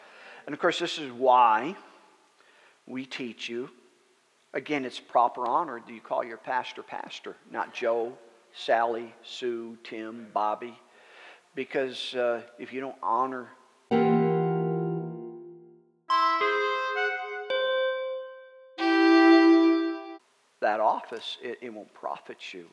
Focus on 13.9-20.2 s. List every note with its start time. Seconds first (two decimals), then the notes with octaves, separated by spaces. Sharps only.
13.91 E3 A#3 F4 G4 A#4 F#5
16.10 E4 C6
16.41 G#4 C5
16.96 F#5
17.50 C5
18.78 E4 G4